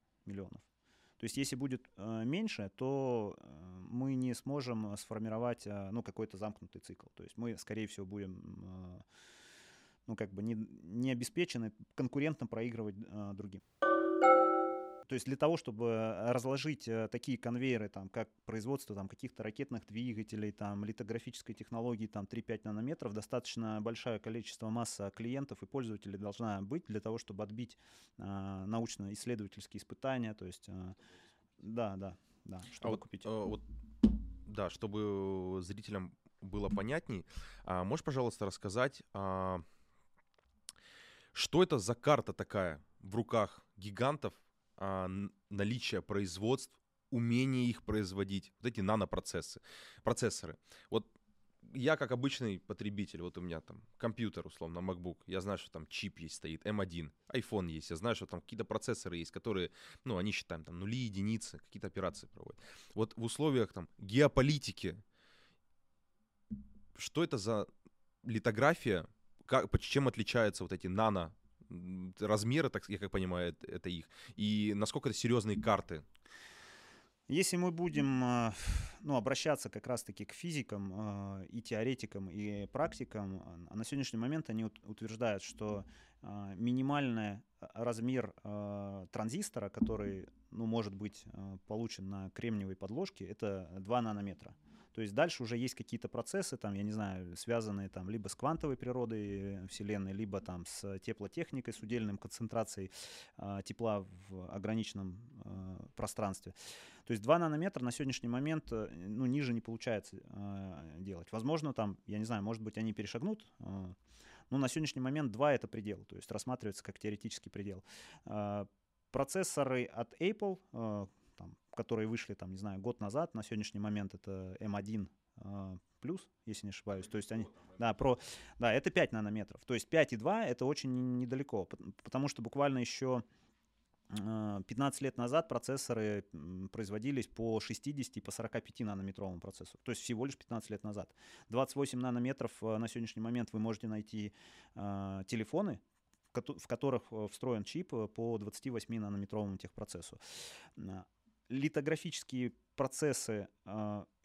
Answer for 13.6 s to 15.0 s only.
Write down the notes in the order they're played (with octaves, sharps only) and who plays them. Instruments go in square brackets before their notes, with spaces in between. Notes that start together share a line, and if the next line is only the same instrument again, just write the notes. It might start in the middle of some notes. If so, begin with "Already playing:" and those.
[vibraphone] E4 F#4 D5 [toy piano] C#5 D6
[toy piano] C5 G5 E6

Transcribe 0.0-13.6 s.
миллионов. То есть если будет э, меньше, то э, мы не сможем сформировать э, ну, какой-то замкнутый цикл. То есть мы, скорее всего, будем ну, как бы не, не обеспечены конкурентно проигрывать э, другим.